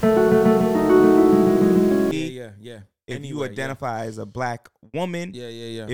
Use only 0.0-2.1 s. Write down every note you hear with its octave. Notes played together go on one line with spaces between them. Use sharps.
A3
F#4
A3
A3
A3
D#4
F#4
A3
E4
G#3
G#3
G#3
G#3
C#4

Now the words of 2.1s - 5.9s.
Yeah, yeah, yeah. yeah. If you Anyway, yeah. identify as a black woman, Yeah, yeah, yeah.